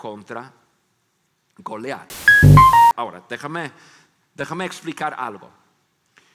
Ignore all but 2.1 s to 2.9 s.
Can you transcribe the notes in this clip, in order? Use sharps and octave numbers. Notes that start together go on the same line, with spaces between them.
G#6
G1
C6
A#5